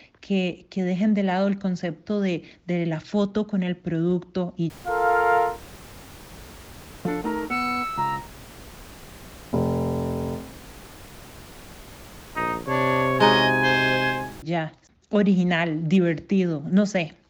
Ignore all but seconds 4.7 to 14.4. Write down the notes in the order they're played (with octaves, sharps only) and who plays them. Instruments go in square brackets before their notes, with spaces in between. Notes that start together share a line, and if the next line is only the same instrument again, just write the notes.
[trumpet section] F4 A4 A#4 F5
[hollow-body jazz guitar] F3 D4 [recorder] A4
[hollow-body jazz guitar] A3 D#4 A#5 [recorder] A#4
[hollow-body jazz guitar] B3 [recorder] E6 [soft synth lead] C#7
[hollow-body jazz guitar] C#2 [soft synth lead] A#5
[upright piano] F1
[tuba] A#1 [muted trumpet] D#4
[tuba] C3 [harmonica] D4 [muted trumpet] C#5
[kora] G#3 D#4 F#4 [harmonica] C#4 D#5 [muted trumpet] G#5
[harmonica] C5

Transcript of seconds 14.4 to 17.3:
ya. Original, divertido, no sé,